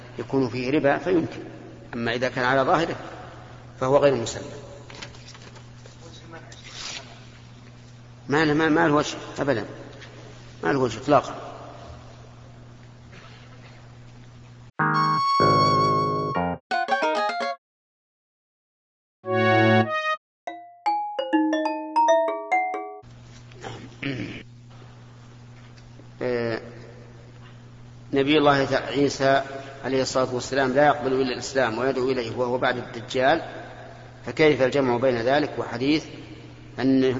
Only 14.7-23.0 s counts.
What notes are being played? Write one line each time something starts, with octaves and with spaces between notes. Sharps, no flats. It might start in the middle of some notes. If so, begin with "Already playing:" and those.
D#3 G#3 A#3
C#6
G#1 C#2
F2 A#4
F4 F#5
C#5 G5
D#4 A#4
G#4 D#5 G#5
F5
C#5 F5
A2 F#4 C#5
D#5
F5
G#5
C5
D#4
D#5
A5
A#5
E5
G#4
F#5
G#4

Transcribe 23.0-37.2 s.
آه، نبي الله عيسى عليه الصلاة والسلام لا يقبل إلا الإسلام ويدعو إليه وهو بعد الدجال. فكيف الجمع بين ذلك وحديث أن